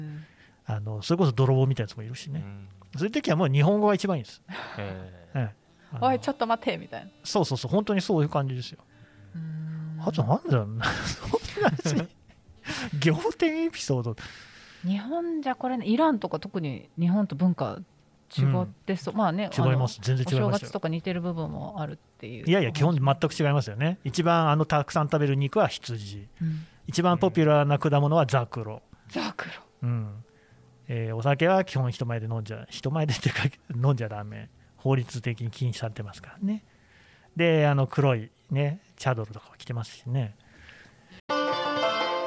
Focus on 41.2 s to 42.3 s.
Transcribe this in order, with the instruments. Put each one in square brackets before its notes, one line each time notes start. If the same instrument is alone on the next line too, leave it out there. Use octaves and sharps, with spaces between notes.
[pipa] D4 [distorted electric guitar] C5
[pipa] F3
[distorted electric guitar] D5
[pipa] D4
[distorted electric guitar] C5
[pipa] A3
F3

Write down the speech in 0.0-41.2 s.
んあの、それこそ泥棒みたいなやつもいるしね。うんそういう時はもう日本語が一番いいです。おいちょっと待てみたいなそうそうそう、本当にそういう感じですよ。あと、なんだろうな、 そんな話仰天エピソード。日本じゃこれねイランとか特に日本と文化違ってそう、まあね違います全然違いお正ますよ月とか似てる部分もあるっていういやいや、基本全く違いますよね。一番あのたくさん食べる肉は羊。うん一番ポピュラーな果物はザクロ。ザクロうんえーお酒は基本人前で飲んじゃ、人前でっていうか飲んじゃダメ。法律的に禁止されてますからね。で、あの黒いね、チャドルとかは着てますしね。